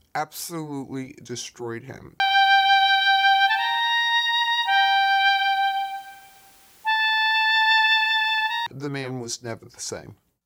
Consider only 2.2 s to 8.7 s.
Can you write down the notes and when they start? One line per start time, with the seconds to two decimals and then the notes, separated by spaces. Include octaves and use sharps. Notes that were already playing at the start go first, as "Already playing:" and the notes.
Already playing: G5
3.48 A5
3.58 A#5
4.66 G5
6.85 A5
8.49 A#5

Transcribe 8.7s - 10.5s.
The man was never the same.